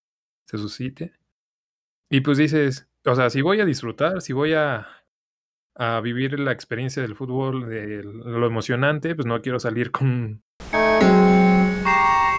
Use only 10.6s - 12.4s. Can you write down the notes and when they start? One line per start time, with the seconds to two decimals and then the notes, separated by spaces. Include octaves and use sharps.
10.73 A3 D#4 G#5 C#7
11.01 F#3 G#3 C4
11.85 G4 A#5 C#6 C7 E7